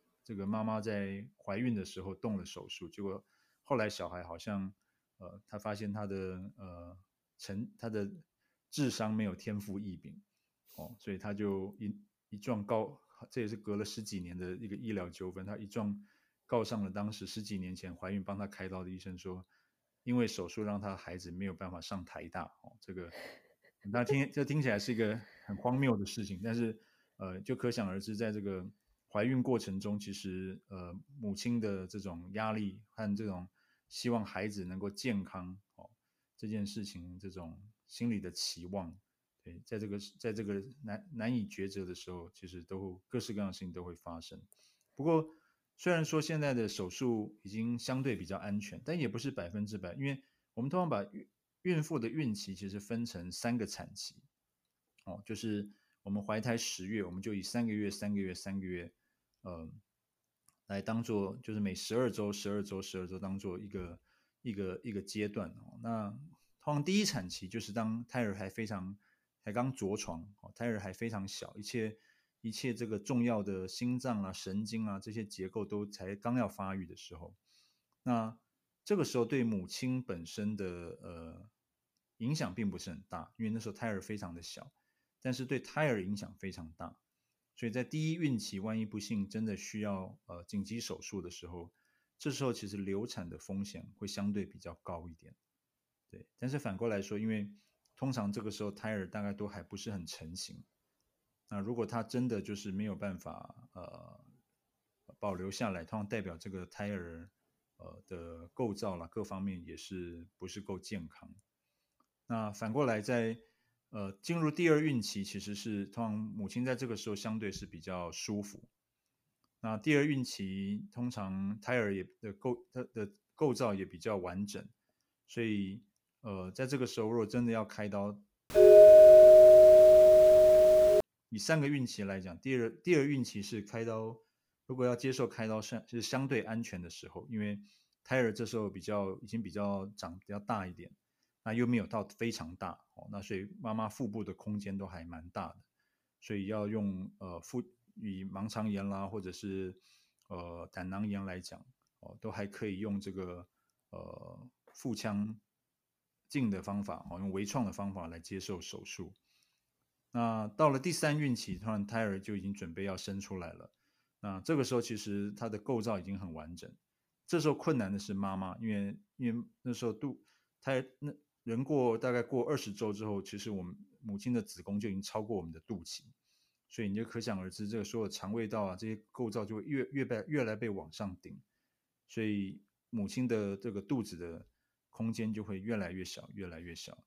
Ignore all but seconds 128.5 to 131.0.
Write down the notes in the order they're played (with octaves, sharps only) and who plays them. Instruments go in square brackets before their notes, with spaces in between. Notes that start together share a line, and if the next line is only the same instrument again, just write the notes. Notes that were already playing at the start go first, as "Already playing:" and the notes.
[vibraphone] F#4 G#4 D#5